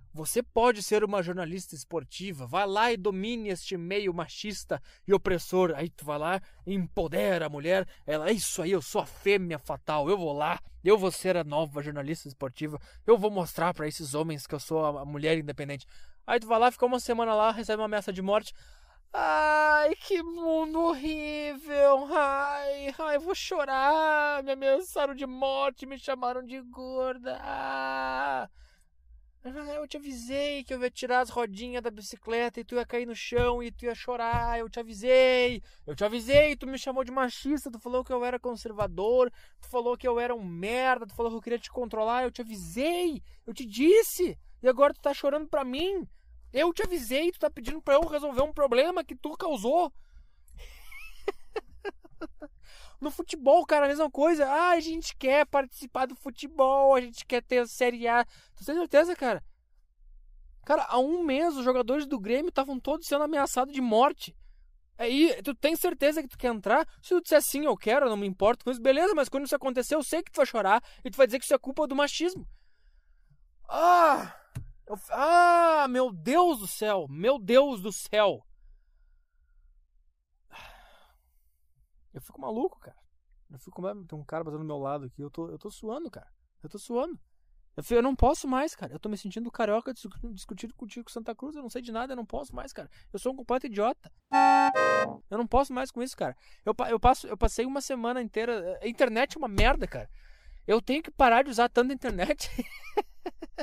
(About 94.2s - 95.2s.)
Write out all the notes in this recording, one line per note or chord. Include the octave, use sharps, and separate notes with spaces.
C#4 G5 A5
C#2 A#2 C5 D#5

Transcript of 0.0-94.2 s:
Você pode ser uma jornalista esportiva. Vai lá e domine este meio machista e opressor. Aí tu vai lá empodera a mulher. Ela, é isso aí, eu sou a fêmea fatal. Eu vou lá, eu vou ser a nova jornalista esportiva. Eu vou mostrar para esses homens que eu sou a mulher independente. Aí tu vai lá, fica uma semana lá, recebe uma ameaça de morte. Ai, que mundo horrível! Ai, ai, eu vou chorar! Me ameaçaram de morte, me chamaram de gorda! Ah, eu te avisei que eu ia tirar as rodinhas da bicicleta e tu ia cair no chão e tu ia chorar. Eu te avisei, eu te avisei. Tu me chamou de machista, tu falou que eu era conservador, tu falou que eu era um merda, tu falou que eu queria te controlar. Eu te avisei, eu te disse. E agora tu tá chorando pra mim. Eu te avisei, tu tá pedindo pra eu resolver um problema que tu causou. no futebol, cara, a mesma coisa. Ah, a gente quer participar do futebol, a gente quer ter a Série A. Tu tem certeza, cara? Cara, há um mês os jogadores do Grêmio estavam todos sendo ameaçados de morte. Aí, tu tem certeza que tu quer entrar? Se tu disser sim, eu quero, eu não me importo com isso, beleza, mas quando isso acontecer, eu sei que tu vai chorar e tu vai dizer que isso é culpa do machismo. Ah! Eu, ah, meu Deus do céu! Meu Deus do céu! Eu fico maluco, cara. Eu fico. Tem um cara passando do meu lado aqui. Eu tô, eu tô suando, cara. Eu tô suando. Eu, fico, eu não posso mais, cara. Eu tô me sentindo carioca discutindo contigo com Santa Cruz. Eu não sei de nada, eu não posso mais, cara. Eu sou um completo idiota.